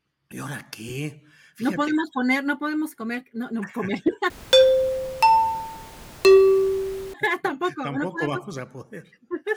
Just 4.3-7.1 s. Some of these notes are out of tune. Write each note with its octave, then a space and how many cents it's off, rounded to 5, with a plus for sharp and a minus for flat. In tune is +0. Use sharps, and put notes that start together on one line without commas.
C5 +0
A5 +30
G4 -30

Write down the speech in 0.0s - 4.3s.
¿Y ahora qué? Fíjate. No podemos poner, no podemos comer, no, no comer,